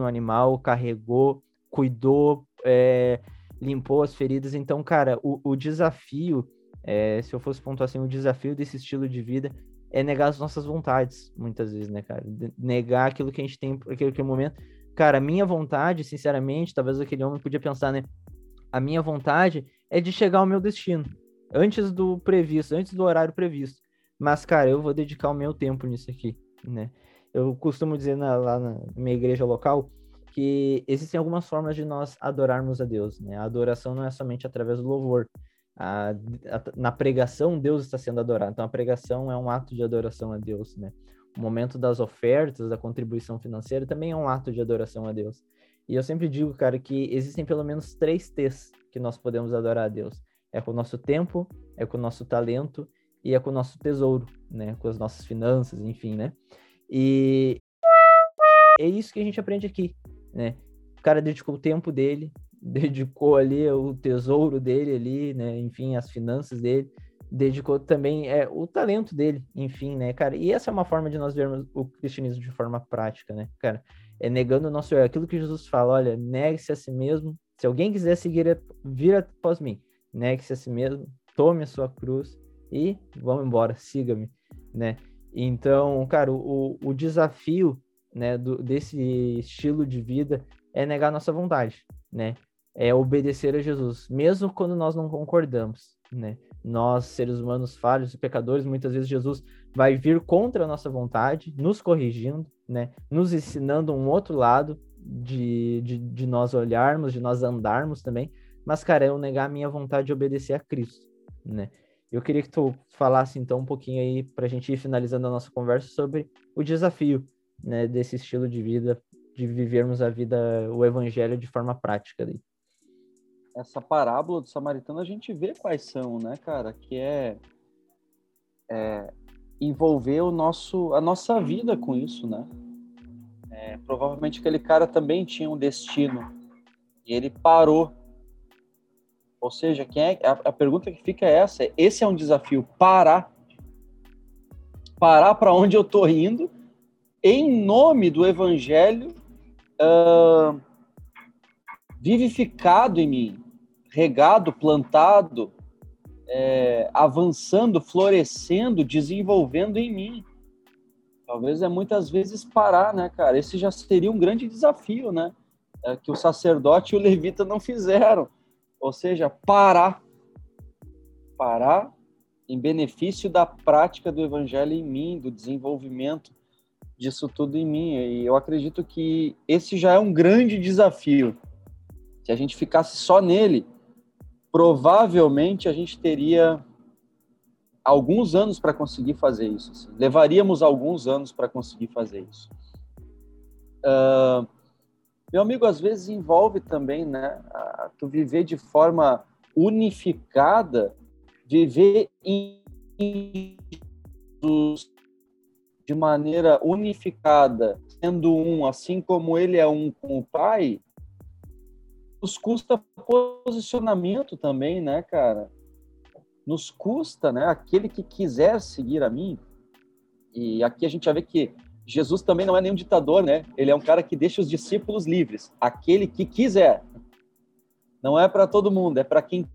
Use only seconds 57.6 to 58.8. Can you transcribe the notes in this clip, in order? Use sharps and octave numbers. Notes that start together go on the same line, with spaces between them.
E5
D#5